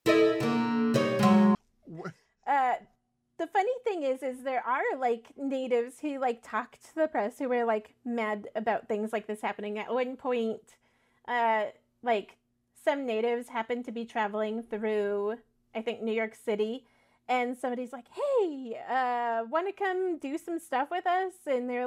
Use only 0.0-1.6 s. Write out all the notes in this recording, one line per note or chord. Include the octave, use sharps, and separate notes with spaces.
E4 A4 D#5
D3 A#3
G3 D#4 C#5
F#3 G#3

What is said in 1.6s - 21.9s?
Uh, the funny thing is, is there are like natives who like talk to the press who were like mad about things like this happening. At one point, uh, like some natives happened to be traveling through, I think, New York City. And somebody's like, "Hey, uh, want to come do some stuff with us?" And they're